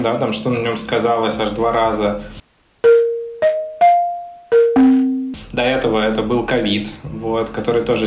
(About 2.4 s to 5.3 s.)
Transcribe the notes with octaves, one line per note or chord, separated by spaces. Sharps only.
A#4
D#5
F5
A#4
C4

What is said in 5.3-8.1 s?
До этого это был ковид, вот, который тоже